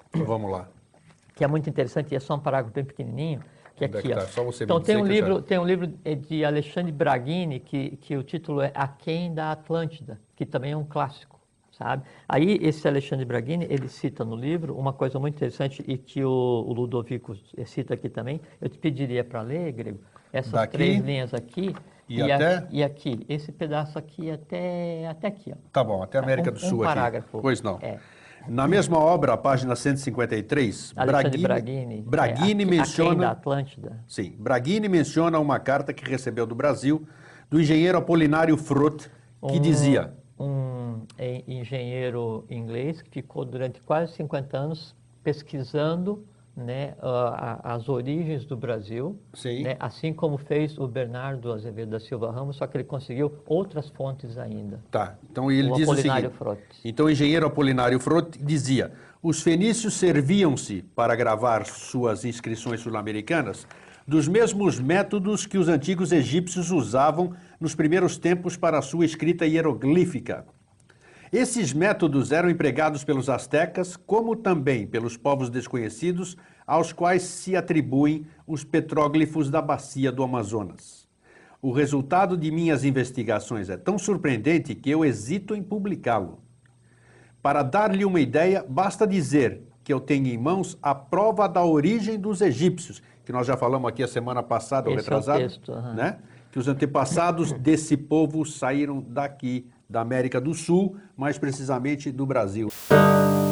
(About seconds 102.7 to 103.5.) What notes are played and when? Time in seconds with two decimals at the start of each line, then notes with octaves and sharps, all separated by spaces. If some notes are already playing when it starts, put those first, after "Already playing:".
102.90 G2 D3 D#4 F#5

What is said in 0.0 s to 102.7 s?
Vamos lá. Que é muito interessante, e é só um parágrafo bem pequenininho que é aqui. Tá? Só você então tem um livro, já... tem um livro é, de Alexandre Braghini que, que o título é Aquém da Atlântida, que também é um clássico, sabe? Aí esse Alexandre Braghini ele cita no livro uma coisa muito interessante e que o, o Ludovico cita aqui também. Eu te pediria para ler, Grego, essas Daqui, três linhas aqui. E, e, até? A, e aqui, esse pedaço aqui até, até aqui. Ó. Tá bom, até a América um, do Sul um parágrafo. aqui. Pois não. É. Na mesma obra, página 153, Braghini, Braghini, Braghini é, menciona. da Atlântida. Sim, Braghini menciona uma carta que recebeu do Brasil do engenheiro Apolinário Frot, que um, dizia. Um engenheiro inglês que ficou durante quase 50 anos pesquisando né, as origens do Brasil, né, assim como fez o Bernardo Azevedo da Silva Ramos, só que ele conseguiu outras fontes ainda. Tá, então ele o diz Apolinário o seguinte, então o engenheiro Apolinário Frote dizia, os fenícios serviam-se para gravar suas inscrições sul-americanas dos mesmos métodos que os antigos egípcios usavam nos primeiros tempos para a sua escrita hieroglífica. Esses métodos eram empregados pelos astecas, como também pelos povos desconhecidos, aos quais se atribuem os petróglifos da bacia do Amazonas. O resultado de minhas investigações é tão surpreendente que eu hesito em publicá-lo. Para dar-lhe uma ideia, basta dizer que eu tenho em mãos a prova da origem dos egípcios, que nós já falamos aqui a semana passada, ou é retrasada, texto, aham. né? Que os antepassados desse povo saíram daqui, da América do Sul, mais precisamente do Brasil,